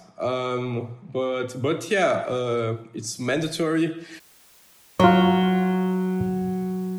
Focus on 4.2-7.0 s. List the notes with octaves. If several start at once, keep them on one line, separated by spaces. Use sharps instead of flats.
F#3 F4 C#5